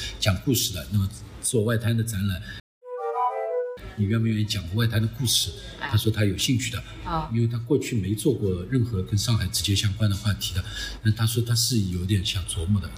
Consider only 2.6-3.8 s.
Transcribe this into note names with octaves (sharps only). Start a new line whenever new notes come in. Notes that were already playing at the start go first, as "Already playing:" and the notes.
B4
A#4 D5 G5 D6
F#5 G5 B5 D#6
A4 C5 E5 G5
B4
B4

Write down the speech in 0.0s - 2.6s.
讲故事的，那么。做外滩的展览，